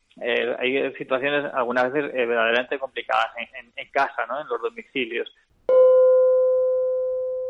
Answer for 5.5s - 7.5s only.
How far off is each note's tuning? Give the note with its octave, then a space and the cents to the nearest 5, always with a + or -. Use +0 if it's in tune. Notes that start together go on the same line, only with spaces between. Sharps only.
C5 -35